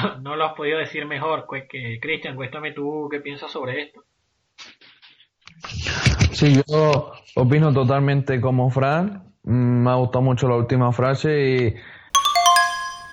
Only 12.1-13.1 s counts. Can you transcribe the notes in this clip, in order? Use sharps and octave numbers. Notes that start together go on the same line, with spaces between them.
C#6
D6
F5
C6
G#6